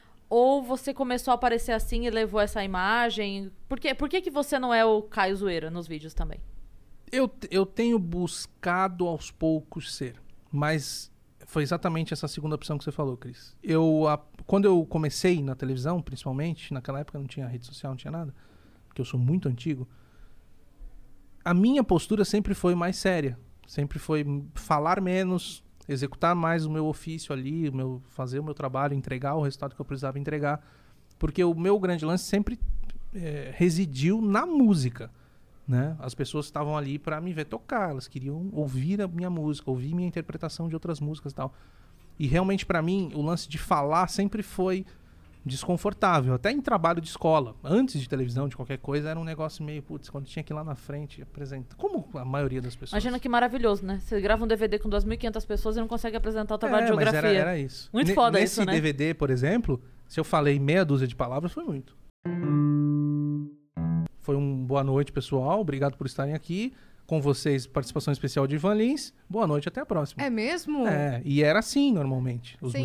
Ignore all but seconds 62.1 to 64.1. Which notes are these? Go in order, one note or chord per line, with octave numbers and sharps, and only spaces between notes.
F3
D3
E2